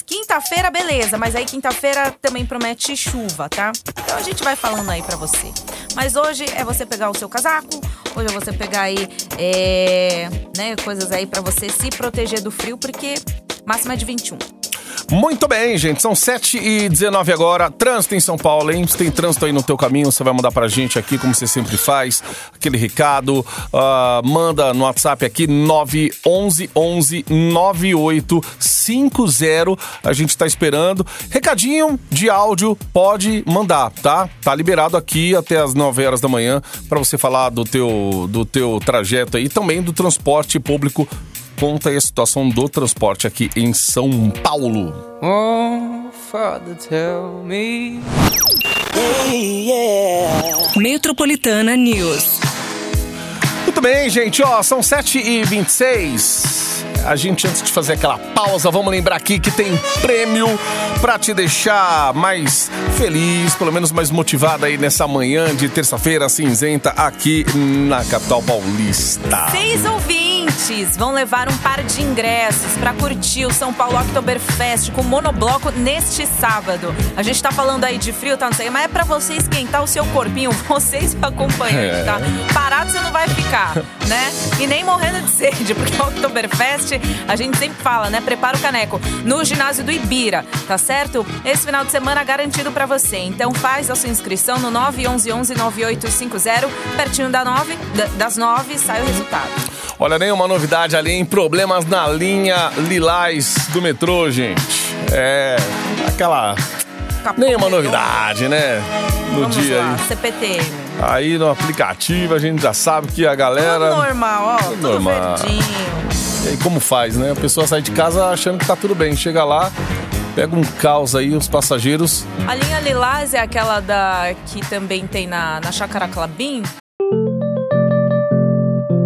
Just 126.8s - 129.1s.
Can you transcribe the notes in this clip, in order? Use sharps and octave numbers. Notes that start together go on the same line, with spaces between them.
G4
C3 F3 A3 A4
C5
D5
C5
C3 F3 A3 D5
D5
D5
C3 F3 A3
C3 F3